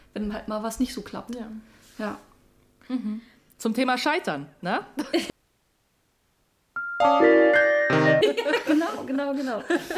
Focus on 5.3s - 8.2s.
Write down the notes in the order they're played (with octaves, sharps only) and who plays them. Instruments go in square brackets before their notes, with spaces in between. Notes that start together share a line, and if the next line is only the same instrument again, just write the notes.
[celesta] F6
[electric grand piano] C#4 F5 [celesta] D5 A5 D6 [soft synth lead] D#6
[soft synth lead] E4 [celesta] F#4 A#4 B6 [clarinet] D5
[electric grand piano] F#6 G6 [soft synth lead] A#6 [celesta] C7
[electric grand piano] C3 D#3
[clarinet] D5 [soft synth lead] D#5 [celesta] A#6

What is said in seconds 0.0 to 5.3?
wenn halt mal was nicht so klappt. Ja. Ja. Zum Thema Scheitern, ne?